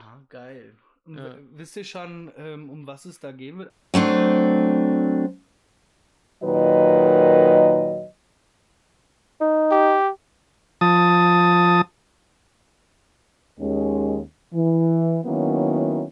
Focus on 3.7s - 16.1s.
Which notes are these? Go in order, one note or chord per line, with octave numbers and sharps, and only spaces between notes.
F#3 A3 C4 D4
A#2 D#3 F#3 B4 D#5
D#4
G4
F3 A5 D#6
D#2 G#3 C#4
E3
D#3 F#3 A#3 B3 C#4 E4